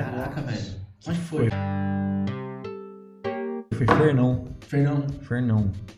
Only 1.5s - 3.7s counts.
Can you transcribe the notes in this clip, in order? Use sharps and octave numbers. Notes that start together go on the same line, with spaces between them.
G2 D3 G3
C3
A4
A#3 G4 C#5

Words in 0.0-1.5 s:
Caraca, velho. Onde foi?